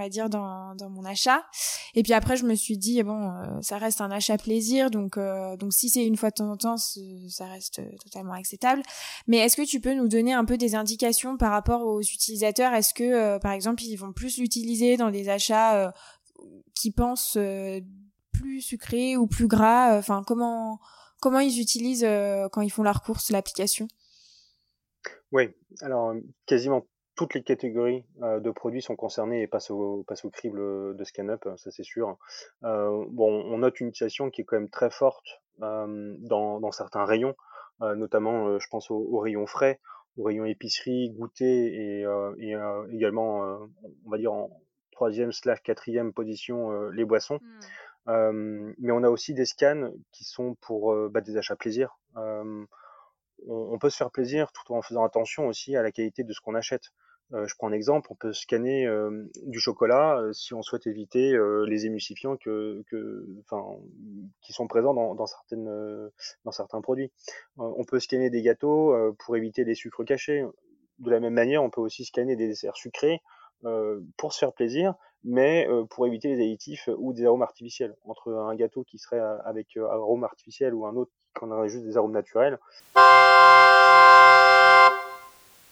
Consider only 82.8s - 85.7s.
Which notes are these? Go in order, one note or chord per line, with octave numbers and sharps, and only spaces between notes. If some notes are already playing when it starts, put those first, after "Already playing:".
G4 C5 F5 C6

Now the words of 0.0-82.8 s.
va dire dans, dans mon achat. Et puis après je me suis dit bon euh, ça reste un achat plaisir donc euh, donc si c'est une fois de temps en temps ça reste totalement acceptable. Mais est-ce que tu peux nous donner un peu des indications par rapport aux utilisateurs? Est-ce que par exemple ils vont plus l'utiliser dans des achats qui pensent plus sucrés ou plus gras? Enfin comment comment ils utilisent euh, quand ils font leurs courses l'application? Oui, alors quasiment toutes les catégories euh, de produits sont concernées et passent au, passent au crible de ScanUp, ça c'est sûr. Euh, bon, on note une utilisation qui est quand même très forte dans, dans, certains rayons, notamment je pense aux, rayons frais, aux rayons épicerie, goûter et, et également, on va dire en troisième slash quatrième position, les boissons. Hmm. Mais on a aussi des scans qui sont pour bah, des achats plaisir. On, peut se faire plaisir tout en faisant attention aussi à la qualité de ce qu'on achète. Je prends un exemple, on peut scanner du chocolat si on souhaite éviter les émulsifiants qui sont présents dans, certains produits. on peut scanner des gâteaux pour éviter les sucres cachés. De la même manière, on peut aussi scanner des desserts sucrés pour se faire plaisir, mais euh, pour éviter les additifs ou des arômes artificiels. Entre un gâteau qui serait euh, avec arômes artificiels ou un autre qui en aurait juste des arômes naturels,